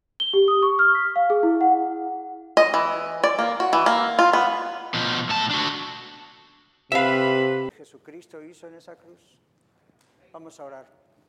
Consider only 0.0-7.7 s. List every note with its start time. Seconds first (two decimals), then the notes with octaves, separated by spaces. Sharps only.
0.20 G7
0.33 G4
0.48 D#6
0.63 C#6
0.79 F6
0.95 B6
1.16 F5
1.30 G#4
1.43 E4
1.61 F#5
2.57 D#5
2.74 E3
3.24 D5
3.39 A#3
3.60 F#4
3.73 E3
3.86 A#3
4.19 F4
4.33 B3
4.94 B2 F3
5.29 A2 A5
5.51 D4 F#4
6.92 C3 B4 E5 F5 B5